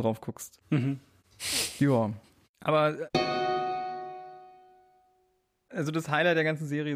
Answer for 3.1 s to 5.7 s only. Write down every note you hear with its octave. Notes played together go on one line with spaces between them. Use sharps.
F#4 D#5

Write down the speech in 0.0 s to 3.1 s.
drauf guckst. Mhm. Ja. Aber